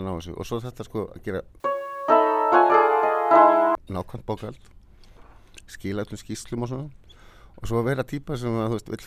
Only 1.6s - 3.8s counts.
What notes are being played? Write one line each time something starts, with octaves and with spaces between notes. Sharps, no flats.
C#5
D#4 A4 E5 B5
F4 C#5 F#5 G#5
G#4 A4 D5
D#5
G#3 D#4 E4